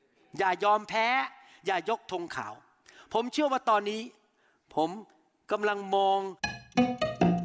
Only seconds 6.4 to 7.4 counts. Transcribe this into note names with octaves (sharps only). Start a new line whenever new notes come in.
G#5
B3
D#5
A#1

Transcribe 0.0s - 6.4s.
อย่ายอมแพ้อย่ายกธงขาวผมเชื่อว่าตอนนี้ผมกำลังมอง